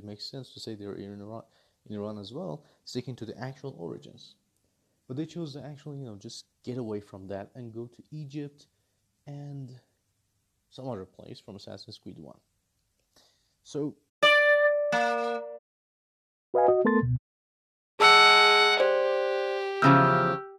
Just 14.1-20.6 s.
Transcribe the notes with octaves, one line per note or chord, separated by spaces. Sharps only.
D5
A#3
F#4 B4 D#5 F5 G#5
F#4 D#5
A3 B3 A4 A#4 C6 A6
C#2 B2
G#3 G#4 F#5 A5 E6
G4 C5 D5
E2 C#3 F3 E6 F6 G6